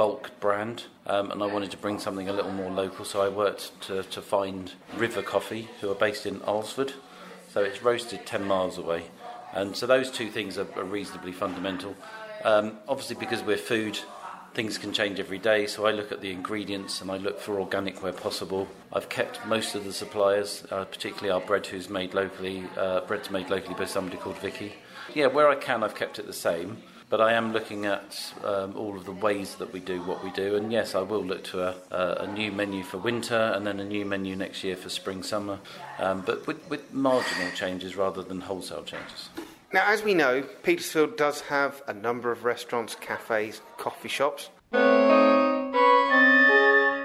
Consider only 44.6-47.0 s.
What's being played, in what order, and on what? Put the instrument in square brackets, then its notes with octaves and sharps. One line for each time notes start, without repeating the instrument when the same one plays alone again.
[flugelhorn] A3 [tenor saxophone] B3 [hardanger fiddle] C4 C#5
[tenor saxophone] D#4
[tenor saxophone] C#4 [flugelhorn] B4 [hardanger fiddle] B5 C#6
[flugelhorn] C4 [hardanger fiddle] D#5 [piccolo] A6
[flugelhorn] G#4